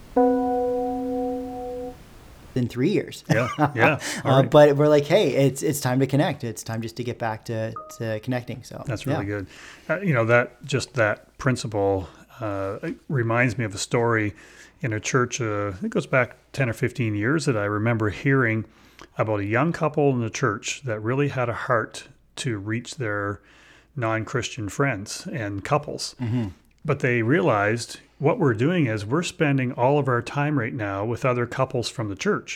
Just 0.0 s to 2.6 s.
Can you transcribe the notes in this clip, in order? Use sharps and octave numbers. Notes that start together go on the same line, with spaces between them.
C4 B4 F#5